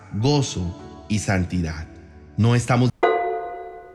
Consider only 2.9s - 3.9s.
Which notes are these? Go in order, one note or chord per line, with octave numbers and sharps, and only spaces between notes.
F#4 A4 C5 F5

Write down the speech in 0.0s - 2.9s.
gozo y santidad. No estamos